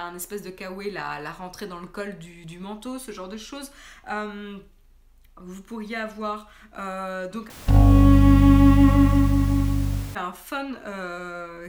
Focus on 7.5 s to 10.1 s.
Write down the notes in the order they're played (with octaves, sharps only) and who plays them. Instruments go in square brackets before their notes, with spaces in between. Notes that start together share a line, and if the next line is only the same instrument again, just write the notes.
[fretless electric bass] G1 [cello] C#4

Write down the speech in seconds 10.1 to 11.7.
un phone euh,